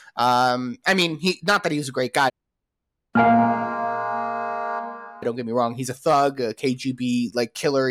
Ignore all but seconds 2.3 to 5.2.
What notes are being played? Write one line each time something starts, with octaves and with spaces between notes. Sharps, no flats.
A#2 G#3 A#3 A#4 F5 G#5 F6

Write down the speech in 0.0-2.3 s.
Um, I mean, he not that he was a great guy.